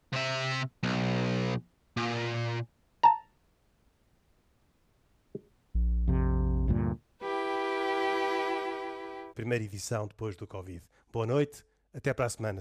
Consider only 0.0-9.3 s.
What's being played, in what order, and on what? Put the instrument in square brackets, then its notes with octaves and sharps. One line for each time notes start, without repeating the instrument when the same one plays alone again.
[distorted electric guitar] C3 E5
B1
A#2
[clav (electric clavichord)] A5 A#5
[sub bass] A#1
[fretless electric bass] F2 C3
D2 G2 A#2
[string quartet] E4 G4 B4 G5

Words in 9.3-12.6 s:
primeira edição depois do Covid. Boa noite, até para a semana,